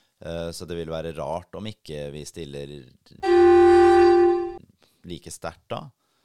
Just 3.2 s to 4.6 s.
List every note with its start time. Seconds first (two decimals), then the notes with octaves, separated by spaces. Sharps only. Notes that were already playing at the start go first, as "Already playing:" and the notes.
3.24 F4 G4